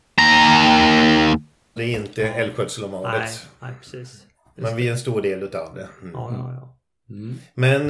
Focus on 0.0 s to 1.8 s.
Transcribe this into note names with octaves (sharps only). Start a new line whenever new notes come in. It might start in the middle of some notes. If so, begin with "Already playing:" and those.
D#2 A#5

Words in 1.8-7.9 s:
det är inte älgskötselområdet. Nej, nej precis. Men vi är en stor del utav det. Mm. Ja, ja, ja. Mm. Men